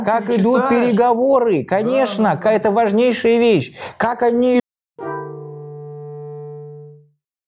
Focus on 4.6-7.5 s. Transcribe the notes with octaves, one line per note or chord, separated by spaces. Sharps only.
D3 E4 G4 A#4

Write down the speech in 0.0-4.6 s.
как идут переговоры, конечно, да, да, это важнейшая вещь. Как они